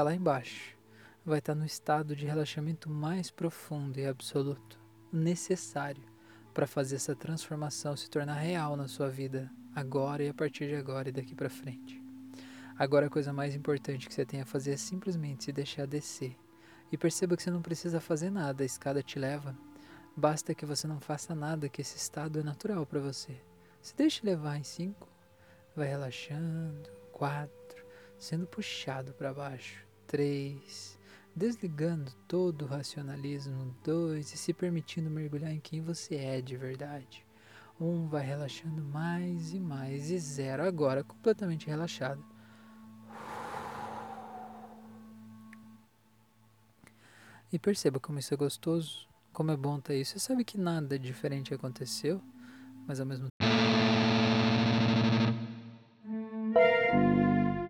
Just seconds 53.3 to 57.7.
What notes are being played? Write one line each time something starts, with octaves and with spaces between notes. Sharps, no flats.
A#2 A3
A3
A#4 B4 E5 F5
G1 F4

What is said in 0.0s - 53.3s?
lá embaixo, vai estar no estado de relaxamento mais profundo e absoluto, necessário para fazer essa transformação se tornar real na sua vida, agora e a partir de agora e daqui para frente. Agora a coisa mais importante que você tem a fazer é simplesmente se deixar descer. E perceba que você não precisa fazer nada, a escada te leva. Basta que você não faça nada, que esse estado é natural para você. Se deixe levar em cinco, vai relaxando, quatro, sendo puxado para baixo. 3. Desligando todo o racionalismo. 2. E se permitindo mergulhar em quem você é de verdade. 1. Um, vai relaxando mais e mais. E 0. Agora completamente relaxado. E perceba como isso é gostoso, como é bom ter isso. Você sabe que nada diferente aconteceu, mas ao mesmo